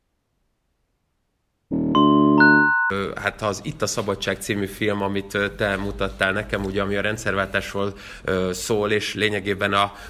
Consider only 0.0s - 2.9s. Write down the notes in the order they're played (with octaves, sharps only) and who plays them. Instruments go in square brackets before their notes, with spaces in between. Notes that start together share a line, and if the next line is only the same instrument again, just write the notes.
[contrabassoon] D#1
[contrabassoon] D2 [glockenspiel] C6
[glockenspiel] A#5 F#6